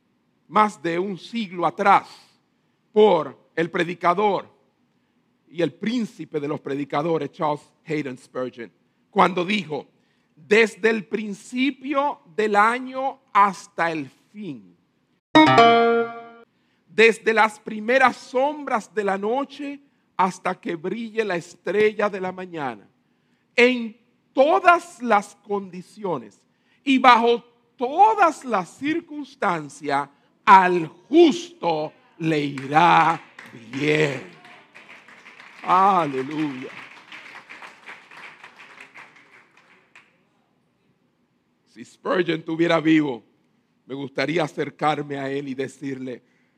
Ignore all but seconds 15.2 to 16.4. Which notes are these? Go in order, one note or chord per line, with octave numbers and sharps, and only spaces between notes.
D#4
C3
A#3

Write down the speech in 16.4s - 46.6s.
desde las primeras sombras de la noche hasta que brille la estrella de la mañana, en todas las condiciones y bajo todas las circunstancias, al justo le irá bien. Aleluya. Si Spurgeon estuviera vivo, me gustaría acercarme a él y decirle,